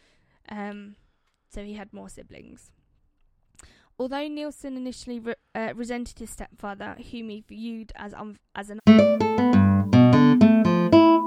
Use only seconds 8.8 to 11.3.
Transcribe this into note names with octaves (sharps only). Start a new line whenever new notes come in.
A3
D5
A4
B3
G2
B2
D3
A3
F3
E4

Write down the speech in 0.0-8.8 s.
Um, so he had more siblings. Although Nilsen initially re- uh, resented his stepfather, whom he viewed as un- as an